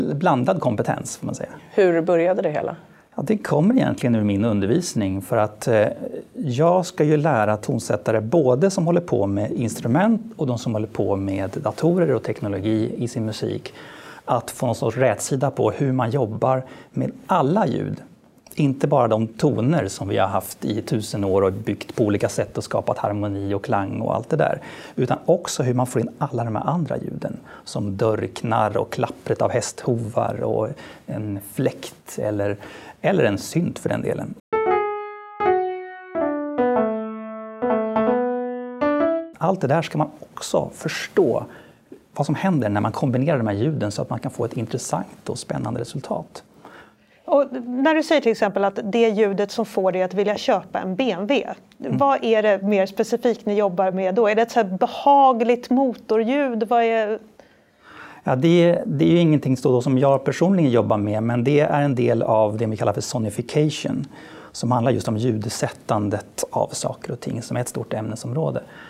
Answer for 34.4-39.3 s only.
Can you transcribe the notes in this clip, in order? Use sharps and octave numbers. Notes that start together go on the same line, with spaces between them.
A4
F#4
G#4
G#4
F#4
E4
D4
B3
A3
B3
A3
A3
B3
D4
E4